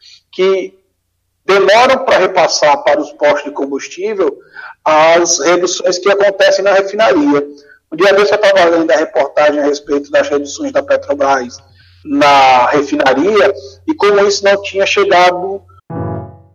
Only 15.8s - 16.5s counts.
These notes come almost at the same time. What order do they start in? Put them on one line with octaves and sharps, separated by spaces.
E3 A2 F#2 C#3